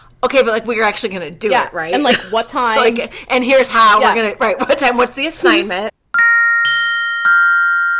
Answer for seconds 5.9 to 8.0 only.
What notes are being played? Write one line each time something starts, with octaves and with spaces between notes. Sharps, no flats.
F6 A#6
G7
F6 G6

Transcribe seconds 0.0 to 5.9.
okay, but like we're actually going to do Yeah, it, right? and, like, what time- like, and here's how Yeah. we're going to, right, what time, what's the who's- assignment?